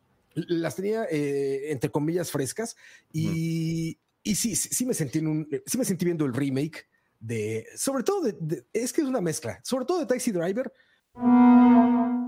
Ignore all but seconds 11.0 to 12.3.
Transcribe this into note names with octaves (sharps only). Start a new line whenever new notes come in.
A#3 B3